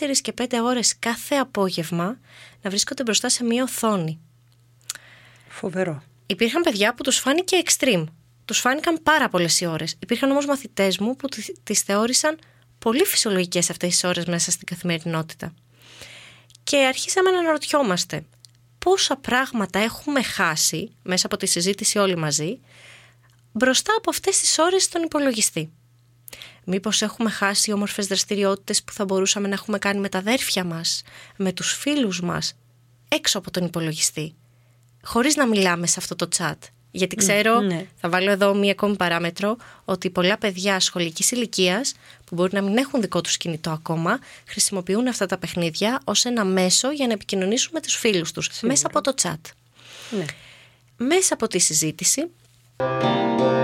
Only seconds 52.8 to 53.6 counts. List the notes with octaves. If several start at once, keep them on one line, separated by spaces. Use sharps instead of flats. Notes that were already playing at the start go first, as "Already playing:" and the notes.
Already playing: C3 E4
G3 A#3
C3